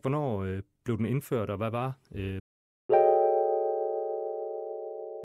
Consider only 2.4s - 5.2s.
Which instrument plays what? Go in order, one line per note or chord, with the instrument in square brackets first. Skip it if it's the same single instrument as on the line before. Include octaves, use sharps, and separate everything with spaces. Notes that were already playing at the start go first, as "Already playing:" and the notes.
[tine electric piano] F#4 G#4 A4 C#5 D#5 G5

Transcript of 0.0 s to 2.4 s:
Hvornår øh, blev den indført, og hvad var øh,